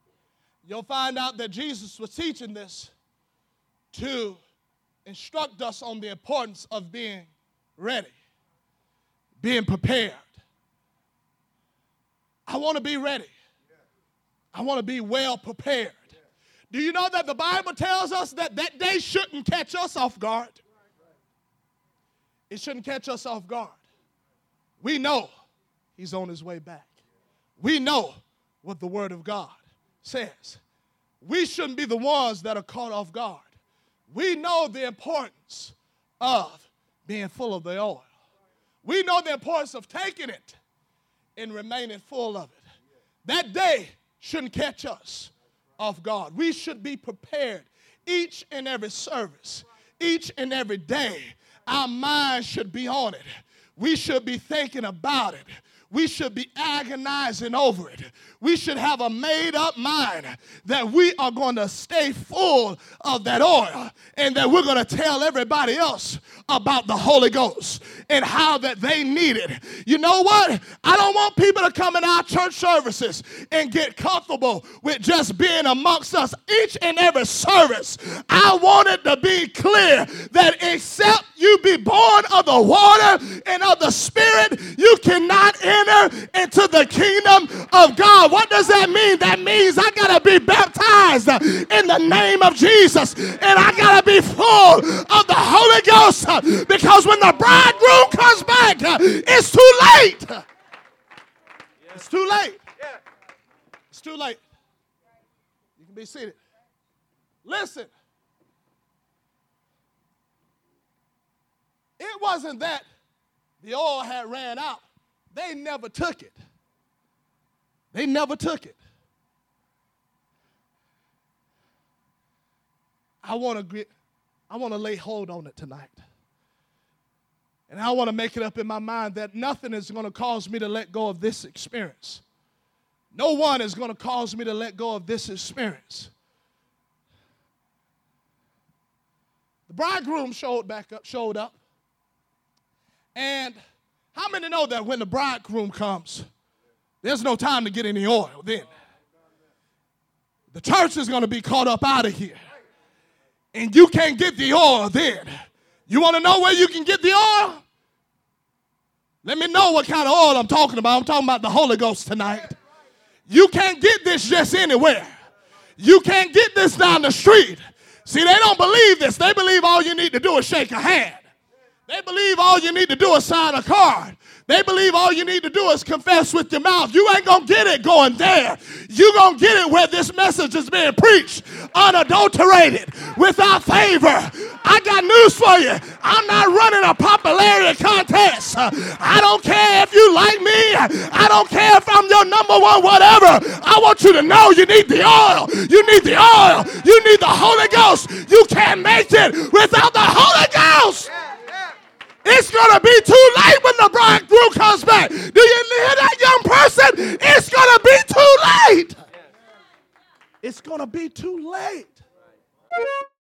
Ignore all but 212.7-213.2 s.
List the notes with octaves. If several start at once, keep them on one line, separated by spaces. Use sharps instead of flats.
F5
A#4
C#5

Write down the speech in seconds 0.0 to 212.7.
You'll find out that Jesus was teaching this to instruct us on the importance of being ready, being prepared. I want to be ready. I want to be well prepared. Do you know that the Bible tells us that that day shouldn't catch us off guard? It shouldn't catch us off guard. We know he's on his way back. We know what the Word of God says. We shouldn't be the ones that are caught off guard. We know the importance of being full of the oil. We know the importance of taking it and remaining full of it. That day shouldn't catch us off guard. We should be prepared each and every service, each and every day. Our mind should be on it. We should be thinking about it we should be agonizing over it. We should have a made up mind that we are going to stay full of that oil and that we're going to tell everybody else about the Holy Ghost and how that they need it. You know what? I don't want people to come in our church services and get comfortable with just being amongst us each and every service. I want it to be clear that except you be born of the water and of the Spirit, you cannot enter enter into the kingdom of God. What does that mean? That means I got to be baptized in the name of Jesus and I got to be full of the Holy Ghost because when the bridegroom comes back, it's too late. It's too late. It's too late. You can be seated. Listen. It wasn't that the oil had ran out. They never took it. They never took it. I want to get, I want to lay hold on it tonight. And I want to make it up in my mind that nothing is going to cause me to let go of this experience. No one is going to cause me to let go of this experience. The bridegroom showed back up, showed up. And how many know that when the bridegroom comes, there's no time to get any oil then? The church is going to be caught up out of here. And you can't get the oil then. You want to know where you can get the oil? Let me know what kind of oil I'm talking about. I'm talking about the Holy Ghost tonight. You can't get this just anywhere. You can't get this down the street. See, they don't believe this. They believe all you need to do is shake a hand. They believe all you need to do is sign a card. They believe all you need to do is confess with your mouth. You ain't gonna get it going there. You gonna get it where this message is being preached, unadulterated, without favor. I got news for you. I'm not running a popularity contest. I don't care if you like me. I don't care if I'm your number one whatever. I want you to know you need the oil. You need the oil. You need the Holy Ghost. You can't make it without the Holy Ghost. It's going to be too late when the bridegroom comes back. Do you hear that, young person? It's going to be too late. It's going to be too late.